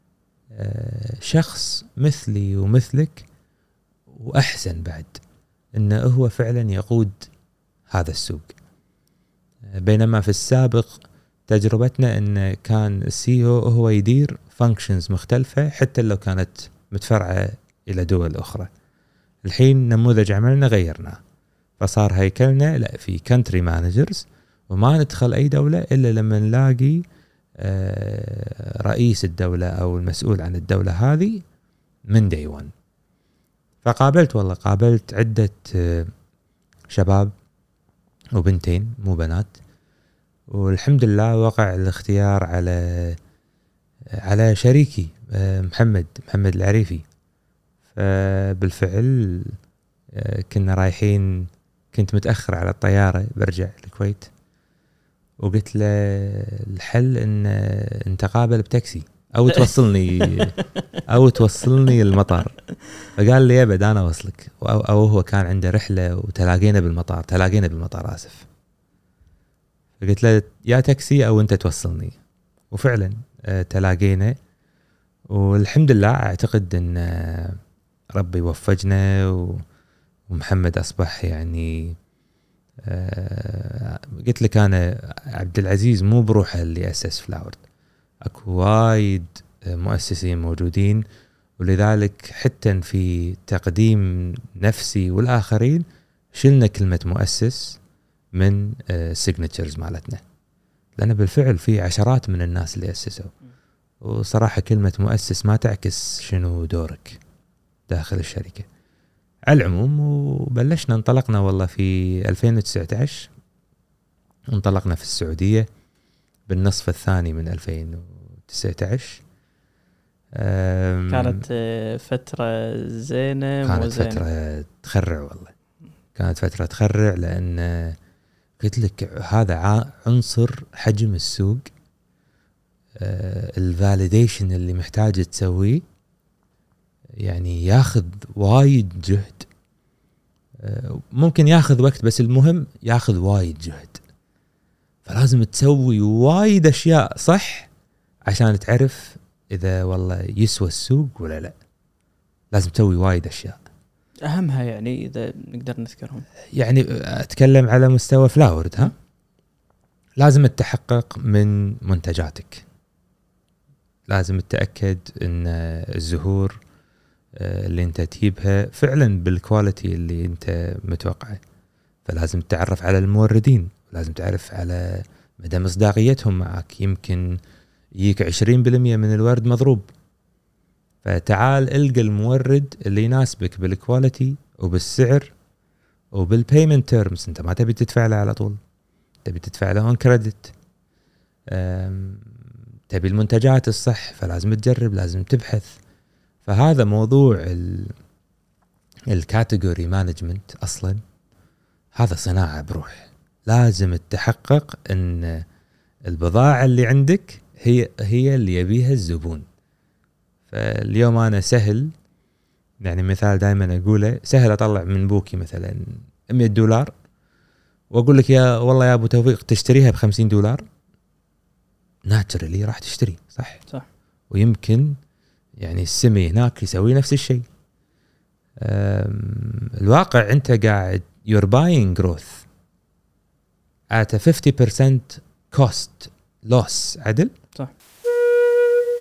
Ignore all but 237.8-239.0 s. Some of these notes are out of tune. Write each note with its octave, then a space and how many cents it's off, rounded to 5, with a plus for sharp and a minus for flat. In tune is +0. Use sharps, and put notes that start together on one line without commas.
B4 -45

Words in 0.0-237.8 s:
آه، شخص مثلي ومثلك وأحسن بعد انه هو فعلا يقود هذا السوق. بينما في السابق تجربتنا إن كان ال CEO هو يدير functions مختلفة حتى لو كانت متفرعة إلى دول أخرى. الحين نموذج عملنا غيرناه فصار هيكلنا لا في country managers وما ندخل أي دولة إلا لما نلاقي آه، رئيس الدولة أو المسؤول عن الدولة هذه من day 1 فقابلت والله قابلت عدة آه، شباب وبنتين مو بنات. والحمد لله وقع الاختيار على على شريكي آه، محمد محمد العريفي. فبالفعل آه، كنا رايحين كنت متأخر على الطيارة برجع الكويت وقلت له الحل إن نتقابل بتاكسي. أو توصلني أو توصلني المطار. فقال لي ابد أنا اوصلك أو, أو هو كان عنده رحلة وتلاقينا بالمطار تلاقينا بالمطار آسف. فقلت له يا تاكسي أو أنت توصلني. وفعلا آه، تلاقينا. والحمد لله أعتقد إن آه، ربي وفقنا و- ومحمد أصبح يعني آه، قلت لك أنا عبد العزيز مو بروحه اللي أسس فلاورد. أكو وايد مؤسسين موجودين ولذلك حتى في تقديم نفسي والآخرين شلنا كلمة مؤسس من ال signatures مالتنا. لأن بالفعل في عشرات من الناس اللي أسسوا. وصراحة كلمة مؤسس ما تعكس شنو دورك. داخل الشركة. على العموم وبلشنا انطلقنا والله في 2019 انطلقنا في السعودية بالنصف الثاني من 2019 أم، كانت آه، فترة زينة مو كانت زينة. فترة تخرع والله. كانت فترة تخرع لأن قلت لك هذا عنصر حجم السوق الفاليديشن اللي محتاج تسويه يعني ياخذ وايد جهد. آه، ممكن ياخذ وقت بس المهم ياخذ وايد جهد. فلازم تسوي وايد أشياء صح؟ عشان تعرف إذا والله يسوى السوق ولا لا. لازم تسوي وايد أشياء. أهمها يعني إذا نقدر نذكرهم. يعني أتكلم على مستوى فلاورد ها؟ لازم تتحقق من منتجاتك. لازم تتأكد إن الزهور آه، اللي انت تجيبها فعلا بال quality اللي انت متوقعه. فلازم تتعرف على الموردين لازم تعرف على مدى مصداقيتهم معك. يمكن يجيك 20% من الورد مضروب. فتعال إلقى المورد اللي يناسبك بال quality وبالسعر وبال payment terms انت ما تبي تدفع له على طول. تبي تدفع له on credit تبي المنتجات الصح فلازم تجرب لازم تبحث. فهذا موضوع ال category management أصلا. هذا صناعة بروحه. لازم تتحقق إن البضاعة اللي عندك هي هي اللي يبيها الزبون. فاليوم أنا سهل يعني مثال دائما أقوله سهل أطلع من بوكي مثلا 100 دولار وأقول لك يا والله يا أبو توفيق تشتريها ب 50 دولار؟ ناتشرلي راح تشتري صح؟ صح. ويمكن يعني السمي هناك يسوي نفس الشيء. الواقع انت قاعد you're buying growth at a 50% cost loss عدل؟ صح.